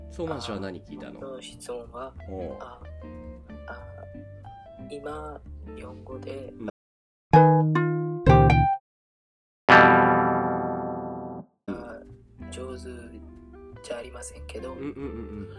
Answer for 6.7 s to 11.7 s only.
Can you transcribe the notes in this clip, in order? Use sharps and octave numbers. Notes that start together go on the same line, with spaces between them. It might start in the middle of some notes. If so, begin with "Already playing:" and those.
D#3 B4 G#5
F4
C#2 A#2 D#3 G4 C5
G5
F2 B2 E3 G3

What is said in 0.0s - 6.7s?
ソーマン氏は何聞いたの？の質問は、ああ今、日本語で、うん。